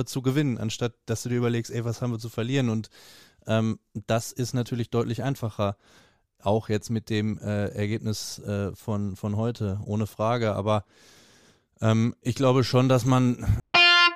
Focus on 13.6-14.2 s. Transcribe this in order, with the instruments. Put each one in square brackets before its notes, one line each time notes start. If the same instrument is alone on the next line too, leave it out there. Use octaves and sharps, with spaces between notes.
[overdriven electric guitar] F4